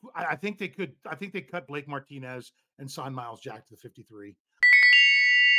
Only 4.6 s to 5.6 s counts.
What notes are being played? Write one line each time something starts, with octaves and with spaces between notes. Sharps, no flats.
B6
C#7
B6
F7